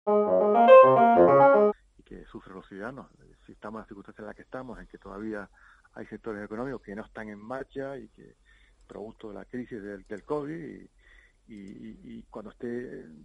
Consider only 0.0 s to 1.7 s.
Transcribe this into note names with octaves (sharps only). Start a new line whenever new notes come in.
G#3
F#2
G#3
A#3
C5
C3
A#3
F2
C#3
C#4
G#3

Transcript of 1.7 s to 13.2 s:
y que sufren los ciudadanos. Si estamos en las circunstancias en las que estamos, en que todavía hay sectores económicos que no están en marcha y que producto de la crisis del, del COVID y, y, cuando esté